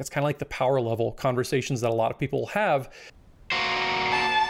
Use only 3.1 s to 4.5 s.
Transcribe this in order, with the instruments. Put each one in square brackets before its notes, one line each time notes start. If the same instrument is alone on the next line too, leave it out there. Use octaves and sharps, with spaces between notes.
[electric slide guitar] A#3 F#4 C5
[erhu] A5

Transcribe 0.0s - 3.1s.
It's kind of like the power level conversations that a lot of people have